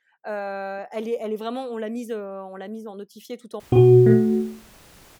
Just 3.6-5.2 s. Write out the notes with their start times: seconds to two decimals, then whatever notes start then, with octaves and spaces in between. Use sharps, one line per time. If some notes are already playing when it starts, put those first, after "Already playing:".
3.72 B2 F#4
4.06 A3